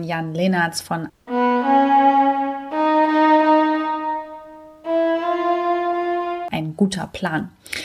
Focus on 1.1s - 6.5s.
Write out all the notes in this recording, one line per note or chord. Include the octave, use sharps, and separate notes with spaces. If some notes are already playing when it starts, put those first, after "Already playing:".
B3
C#4
D#4
D#4
D#4
E4
F4
F4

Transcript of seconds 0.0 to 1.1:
Jan Lehnertz von